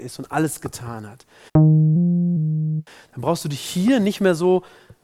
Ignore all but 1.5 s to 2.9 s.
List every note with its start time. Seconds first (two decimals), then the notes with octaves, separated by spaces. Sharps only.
1.55 D#3
1.96 F3
2.37 D#3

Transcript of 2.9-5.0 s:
dann brauchst du dich hier nicht mehr so